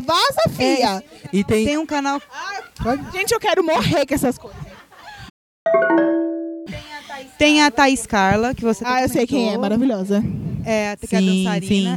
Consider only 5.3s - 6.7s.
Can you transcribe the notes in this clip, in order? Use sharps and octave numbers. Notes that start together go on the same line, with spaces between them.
E5
G4
C5
E4
D5